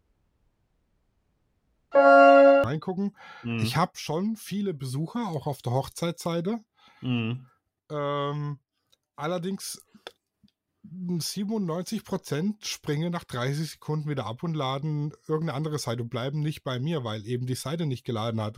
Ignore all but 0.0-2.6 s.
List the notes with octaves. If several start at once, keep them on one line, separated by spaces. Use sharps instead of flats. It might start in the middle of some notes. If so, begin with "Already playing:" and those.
C#4 C#5 F5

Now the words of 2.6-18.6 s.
reingucken. Mhm. Ich habe schon viele Besucher, auch auf der Hochzeitsseite. Mhm. Ähm, allerdings 97 Prozent springen nach 30 Sekunden wieder ab und laden irgendeine andere Seite und bleiben nicht bei mir, weil eben die Seite nicht geladen hat.